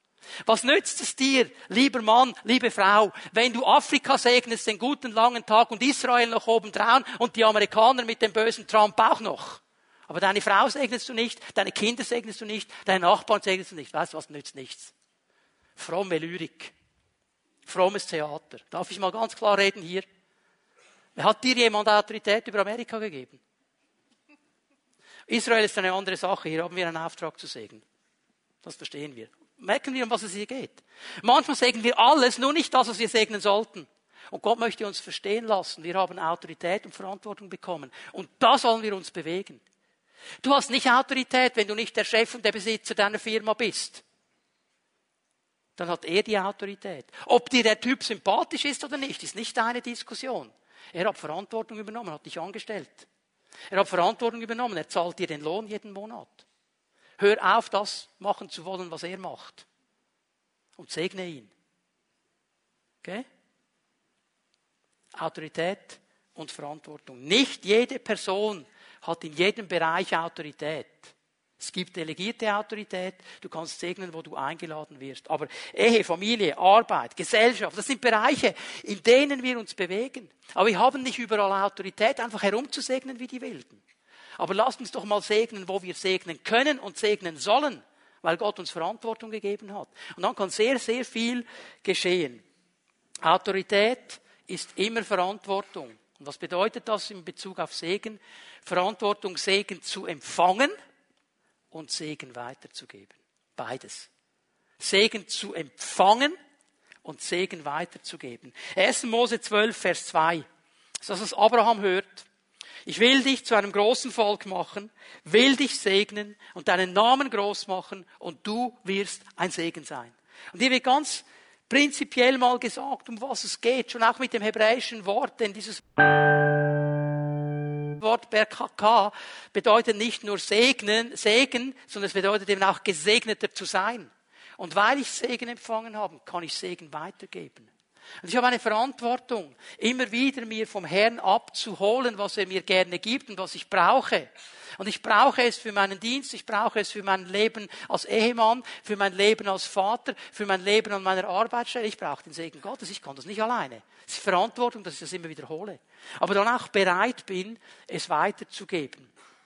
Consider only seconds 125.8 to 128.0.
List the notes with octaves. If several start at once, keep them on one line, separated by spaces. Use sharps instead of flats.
D3 G5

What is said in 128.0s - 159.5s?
Wort Berkaka bedeutet nicht nur segnen, Segen, sondern es bedeutet eben auch gesegneter zu sein. Und weil ich Segen empfangen habe, kann ich Segen weitergeben. Und ich habe eine Verantwortung, immer wieder mir vom Herrn abzuholen, was er mir gerne gibt und was ich brauche. Und ich brauche es für meinen Dienst, ich brauche es für mein Leben als Ehemann, für mein Leben als Vater, für mein Leben an meiner Arbeitsstelle. Ich brauche den Segen Gottes, ich kann das nicht alleine. Es ist Verantwortung, dass ich das immer wiederhole. Aber dann auch bereit bin, es weiterzugeben.